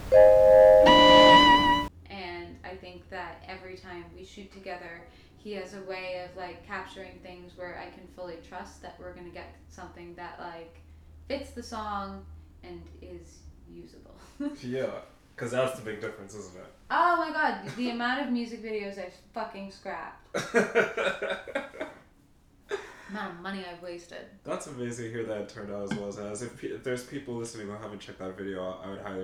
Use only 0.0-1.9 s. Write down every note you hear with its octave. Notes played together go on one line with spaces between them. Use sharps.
C5 D#5 G#5
D4 B5